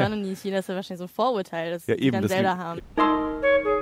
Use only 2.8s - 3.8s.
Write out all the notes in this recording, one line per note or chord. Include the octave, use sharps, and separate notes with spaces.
D#4 A#4 D#5 C6 E6
C#5
G#4